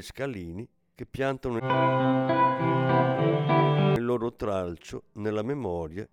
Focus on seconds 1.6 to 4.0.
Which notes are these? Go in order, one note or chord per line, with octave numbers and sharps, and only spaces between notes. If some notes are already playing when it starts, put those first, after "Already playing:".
Already playing: C3
E4 B4
C4
E4 B4
C3 E3
B3 E4 G4
D3 E3
B3 E4 G4
G3